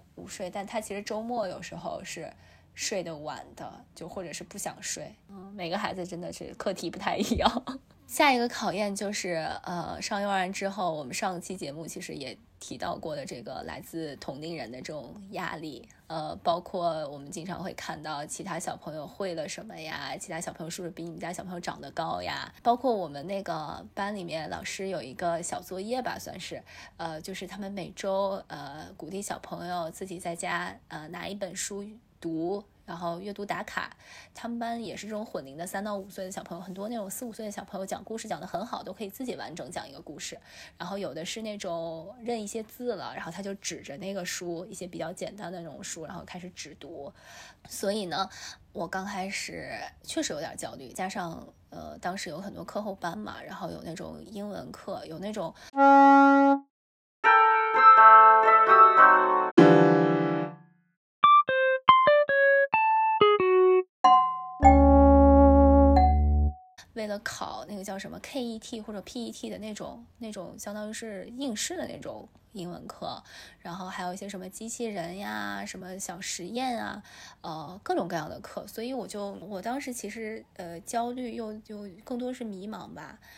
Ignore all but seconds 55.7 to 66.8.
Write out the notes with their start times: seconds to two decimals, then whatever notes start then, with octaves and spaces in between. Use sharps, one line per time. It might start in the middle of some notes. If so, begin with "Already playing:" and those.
55.76 C#4
57.24 A4 A#4 G5
57.74 A4 C5 E6
57.97 A3
58.43 A4 D#5 E5
58.67 F#4 G4 D#6 E6
58.97 F#3 C4 D#4 F#4
59.57 D3 E3 F3 G3
61.24 D6
61.49 C5
61.89 C6
62.07 D5
62.29 C#5
62.74 A5
63.21 G#4
63.40 F#4
64.04 F#5 C6
64.63 D2 C#4 D#5 G5
65.96 F#5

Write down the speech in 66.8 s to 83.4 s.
为了考那个叫什么 KET 或者 PET 的那种那种相当于是应试的那种。英文课，然后还有一些什么机器人呀、什么小实验啊，呃，各种各样的课，所以我就我当时其实呃焦虑又又更多是迷茫吧。